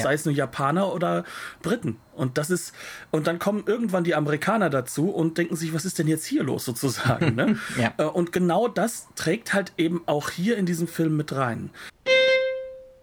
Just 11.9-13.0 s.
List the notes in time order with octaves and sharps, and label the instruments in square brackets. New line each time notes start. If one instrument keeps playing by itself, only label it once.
[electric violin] C5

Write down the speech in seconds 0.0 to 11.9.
Sei es nur Japaner oder Briten. Und das ist, und dann kommen irgendwann die Amerikaner dazu und denken sich, was ist denn jetzt hier los sozusagen? ne? ja. Äh, und genau das trägt halt eben auch hier in diesem Film mit rein.